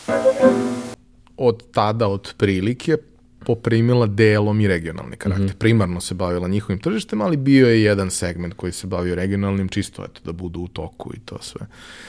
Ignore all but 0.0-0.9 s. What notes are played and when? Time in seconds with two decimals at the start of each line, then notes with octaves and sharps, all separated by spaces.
0.08 A#1 B4 C#5
0.24 C5
0.36 C#5
0.40 A#2 G3 B3 C5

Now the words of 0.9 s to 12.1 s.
od tada, od prilike, poprimila delom i regionalni karakter. Mm -hmm. Primarno se bavila njihovim tržištem, ali bio je jedan segment koji se bavio regionalnim, čisto eto, da budu u toku i to sve.